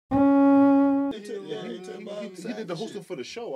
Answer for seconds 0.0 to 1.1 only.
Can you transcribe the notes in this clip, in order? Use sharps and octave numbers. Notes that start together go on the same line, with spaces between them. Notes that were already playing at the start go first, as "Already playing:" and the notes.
C#4